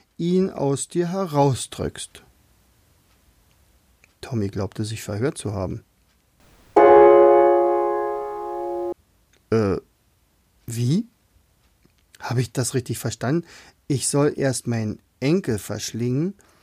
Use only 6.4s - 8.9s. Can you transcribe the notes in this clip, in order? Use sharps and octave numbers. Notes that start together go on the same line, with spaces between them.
F4 G#4 C#5 F#5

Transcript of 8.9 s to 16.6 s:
Äh, wie? Habe ich das richtig verstanden? Ich soll erst meinen Enkel verschlingen,